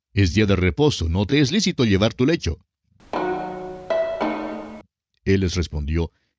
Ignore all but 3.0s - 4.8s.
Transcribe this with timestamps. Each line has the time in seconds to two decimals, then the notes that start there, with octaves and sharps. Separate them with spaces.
3.13 D#3 F#3
3.90 E5
4.21 A3 D#4